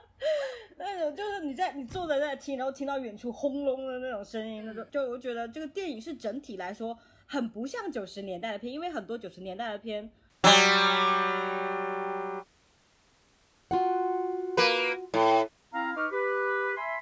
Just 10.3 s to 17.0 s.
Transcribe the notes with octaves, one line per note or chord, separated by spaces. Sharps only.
F#3 G3
F4 F#4 F#5
A#3 B4
A2
C4 E4 F5 A#5
D#4 B4 D#5 C#6 D6 F6
G4 B4
E5 G#5 B5 C6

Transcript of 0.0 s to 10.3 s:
那种就是你在你坐在那听，然后听到远处轰隆的那种声音，那种就我觉得这个电影是整体来说很不像九十年代的片，因为很多九十年代的片